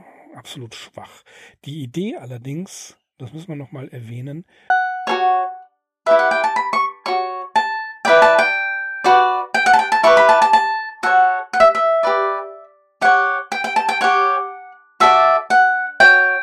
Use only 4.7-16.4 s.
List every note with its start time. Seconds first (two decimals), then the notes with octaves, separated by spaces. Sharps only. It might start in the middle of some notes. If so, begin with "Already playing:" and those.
Already playing: F#5
5.07 F#4 A4 C#5
6.06 E4 G4 B4 E5
6.19 F#5
6.31 G5
6.44 A5
6.56 B5
6.73 C#6
7.06 F#4 C#5 C#6
7.56 A5
8.05 E4 B4 D5 G5
8.22 A5
8.39 G5
9.04 F#4 B4 D5
9.54 G5
9.66 F#5
9.73 A5
9.79 G5
9.92 A5
10.03 E4 G4 B4 C#6
10.17 B5
10.29 A5
10.42 A5
10.53 A5
11.03 F#4 A4 C#5 F#5
11.53 F#5
11.60 E5
11.75 E5
12.03 G4 B4 D5
13.01 G4 C#5 F#5
13.52 G5
13.64 G5
13.76 A5
13.89 G5
14.01 G4 C#5 F#5
15.00 F#4 A4 D5 E5
15.50 F#5
16.00 F#4 C#5 G5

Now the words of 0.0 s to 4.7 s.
absolut schwach. Die Idee allerdings, das müssen wir noch mal erwähnen,